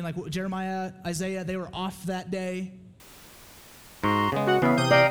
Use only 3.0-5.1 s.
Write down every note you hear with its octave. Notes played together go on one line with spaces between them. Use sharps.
G#2 F#4 A#5 C6
C#3 G#3 B3
F#4 F#5
C#3 E3 B3 E5 F5
C3 D#6 G6
D5 F5 G5 A#5